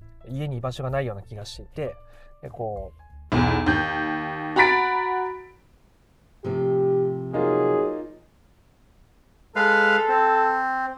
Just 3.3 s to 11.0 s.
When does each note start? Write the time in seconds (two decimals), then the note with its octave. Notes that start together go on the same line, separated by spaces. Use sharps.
3.32 B1 E2
3.66 D#2 G6
4.56 F#4 A#5 B5 A6 B6 D7
6.44 A2 C3 F3 G4
7.33 F#3 A#3 D#4 F4 G#4
9.56 G#3 A4 B4 F5
10.09 C4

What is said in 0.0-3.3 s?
家に居場所がないような気がしていてこ